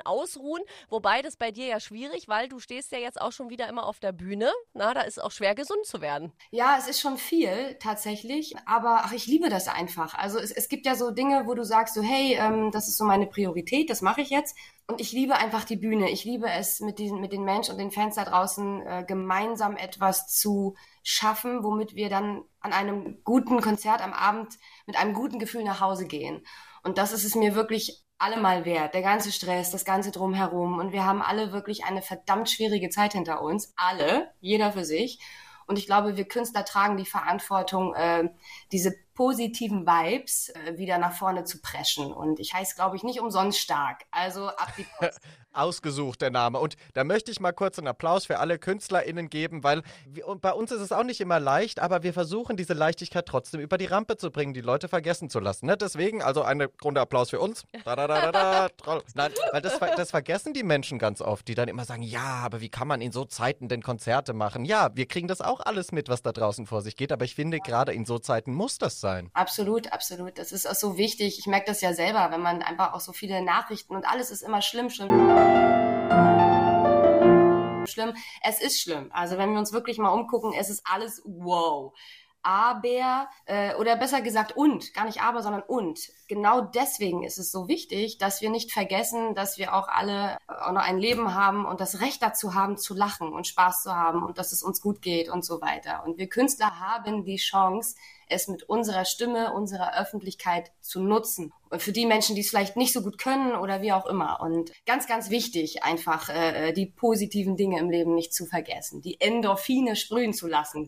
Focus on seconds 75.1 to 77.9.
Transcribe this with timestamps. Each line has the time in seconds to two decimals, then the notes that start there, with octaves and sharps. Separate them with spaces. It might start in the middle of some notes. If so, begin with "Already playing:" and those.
Already playing: A#2 G3 A5
75.19 G5
75.29 F5
75.37 E5
75.55 F5
76.10 A2 F3 F5
76.25 G5
76.39 A5
76.52 A5
76.67 F5
76.85 D5
77.04 E4
77.22 A#2 F3 F4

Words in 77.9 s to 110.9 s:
schlimm es ist schlimm. Also wenn wir uns wirklich mal umgucken, es ist alles wow. Aber, äh, oder besser gesagt und, gar nicht aber, sondern und. Genau deswegen ist es so wichtig, dass wir nicht vergessen, dass wir auch alle auch noch ein Leben haben und das Recht dazu haben, zu lachen und Spaß zu haben und dass es uns gut geht und so weiter. Und wir Künstler haben die Chance, es mit unserer Stimme, unserer Öffentlichkeit zu nutzen. Und für die Menschen, die es vielleicht nicht so gut können oder wie auch immer. Und ganz, ganz wichtig, einfach äh, die positiven Dinge im Leben nicht zu vergessen, die Endorphine sprühen zu lassen,